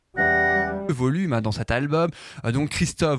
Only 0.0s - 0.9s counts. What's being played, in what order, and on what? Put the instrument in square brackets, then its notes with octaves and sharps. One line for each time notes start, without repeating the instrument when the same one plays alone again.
[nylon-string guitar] E2 C#4 E5 [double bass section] G3 [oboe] F#5 [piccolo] A#6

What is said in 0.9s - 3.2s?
volumes hein, dans cet album. Euh, donc Christophe